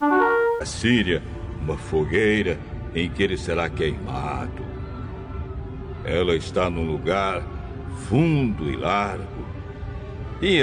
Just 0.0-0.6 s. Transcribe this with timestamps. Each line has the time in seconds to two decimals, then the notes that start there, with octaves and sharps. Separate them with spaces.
0.02 D4
0.11 F#4
0.20 A#4